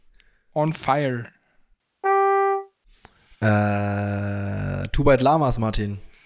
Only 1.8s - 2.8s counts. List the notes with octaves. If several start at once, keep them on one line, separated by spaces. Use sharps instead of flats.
G4